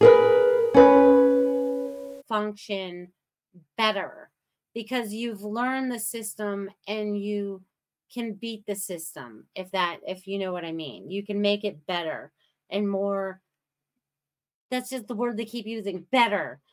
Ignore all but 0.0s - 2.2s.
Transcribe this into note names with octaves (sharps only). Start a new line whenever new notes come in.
G#4 A#4 B4
C#4 B4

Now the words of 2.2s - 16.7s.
function better because you've learned the system and you can beat the system if that if you know what I mean. You can make it better and more that's just the word they keep using better.